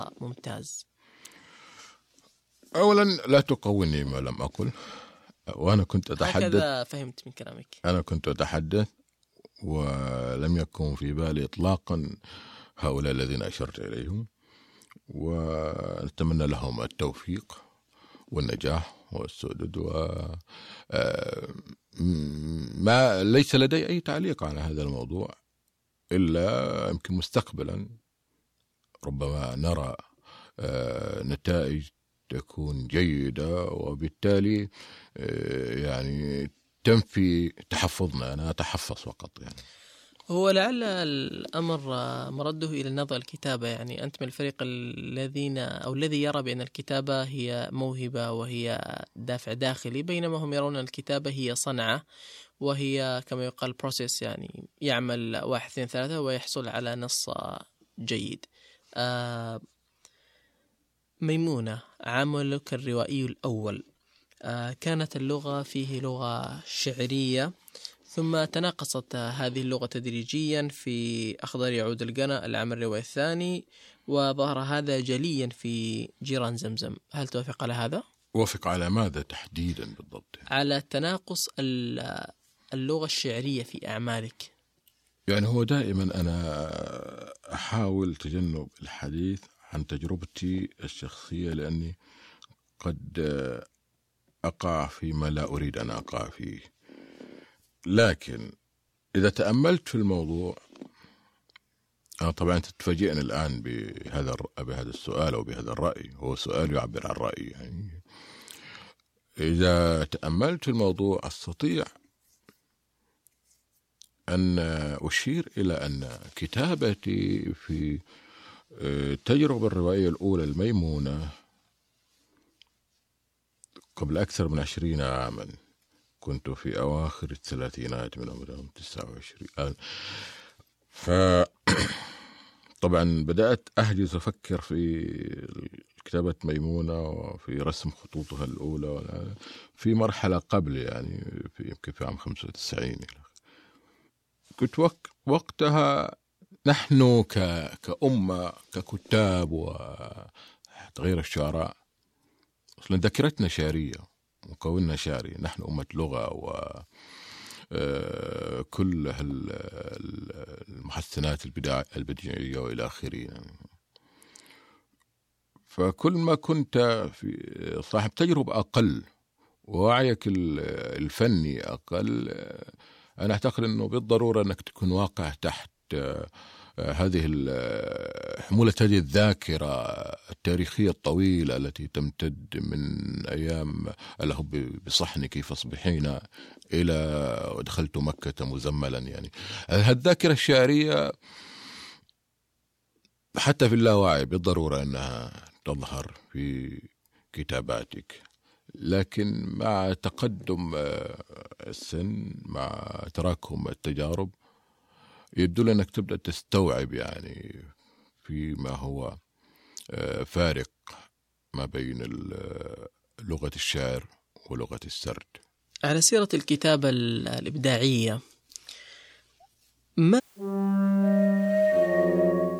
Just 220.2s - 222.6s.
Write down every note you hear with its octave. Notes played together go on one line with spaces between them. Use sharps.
G3
D#5
F2 F#3 C#5